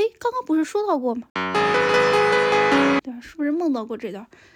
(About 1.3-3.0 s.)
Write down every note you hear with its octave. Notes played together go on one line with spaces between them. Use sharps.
F#2
G#1 G#4
G#1 B4
G#4
G#1 B4
G#1 G#4
G#1 B4
G#1 G#4
F#2 C#4